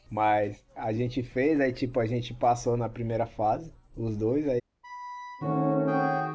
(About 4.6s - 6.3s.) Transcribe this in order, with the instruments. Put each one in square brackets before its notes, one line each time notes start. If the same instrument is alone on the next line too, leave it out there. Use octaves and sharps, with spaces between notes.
[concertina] B5
[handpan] D#3 E4 C5 [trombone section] A3 C4 C#4 [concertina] F#4
[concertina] F#4 G#4 G5